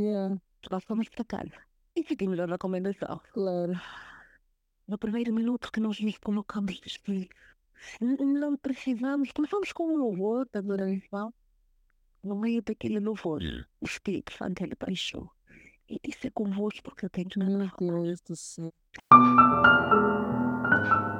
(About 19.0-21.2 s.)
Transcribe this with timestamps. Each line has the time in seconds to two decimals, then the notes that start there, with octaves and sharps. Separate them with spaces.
19.11 B2 D6
19.38 E6
19.51 E2
19.64 F6
19.91 G#3 E6
20.31 B2
20.64 F6
20.72 G#2 F#6
20.91 E6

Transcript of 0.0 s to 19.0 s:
Yeah. Nós fomos para casa. E fiquei melhor recomendação. Claro. No primeiro minuto que nós nos colocamos n- não precisamos, começamos com um louvor da adoração. No meio daquele louvor, o Espírito Santo ele baixou. E disse é convosco porque eu tenho que Meu Deus do céu.